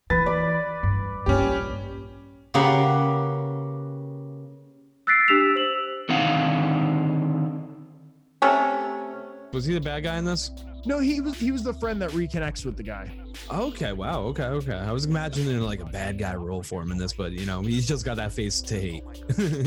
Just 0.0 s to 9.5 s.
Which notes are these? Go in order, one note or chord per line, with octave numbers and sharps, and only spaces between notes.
E3 B4 A6
D5 B5
G2
A#1 G2 C#4 G4
C#3 A#3 G4 B4 F#5
E6 F#6 A6 B6 C7 D7
D4 G4 E6 B6 E7 F7
C5 E6 F#7
D3 D#3 C4 D#4 F5 F#5
C3 A3 C#4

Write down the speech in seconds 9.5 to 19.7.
Was he the bad guy in this? no he was he was the friend that reconnects with the guy Okay, wow. Okay, okay. I was imagining like a bad guy role for him in this, but you know, he's just got that face to hate.